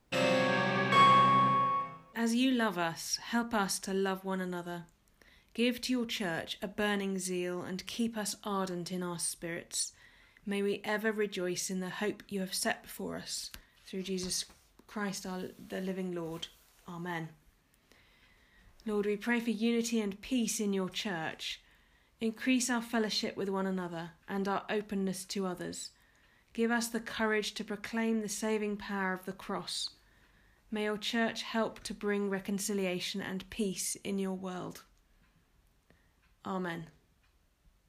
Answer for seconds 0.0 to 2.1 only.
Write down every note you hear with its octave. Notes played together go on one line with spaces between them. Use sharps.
C2 F3 F#3 C4 G4 C#5 D5
E3 A#3 C4 C#6